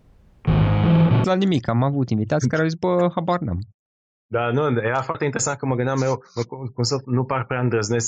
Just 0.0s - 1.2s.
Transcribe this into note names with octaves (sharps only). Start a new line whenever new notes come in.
D#1 G#1 D#3
G#2
E3 F#3
A#2 C#3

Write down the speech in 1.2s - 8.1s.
la nimic. Am avut invitați care au zis, bă, habar n-am. Da, nu, era foarte interesant că mă gândeam eu, cum să nu par prea îndrăznesc